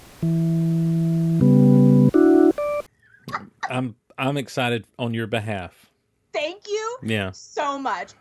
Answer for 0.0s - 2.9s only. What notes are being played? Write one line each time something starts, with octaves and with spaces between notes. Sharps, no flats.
E3
C#3 G3 B3
D4 E4 F#4
D5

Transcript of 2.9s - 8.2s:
I'm I'm excited on your behalf. Thank you Yeah. so much.